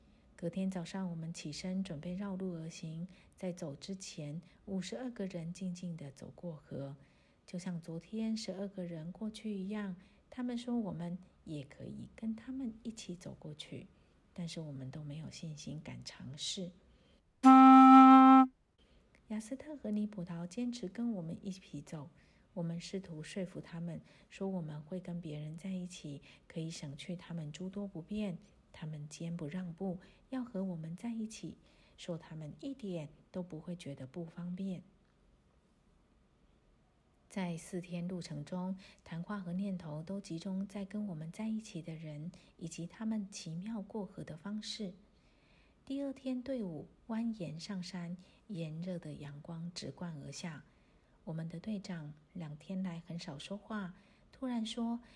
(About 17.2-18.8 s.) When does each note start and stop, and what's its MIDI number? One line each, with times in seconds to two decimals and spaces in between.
17.44 18.41 60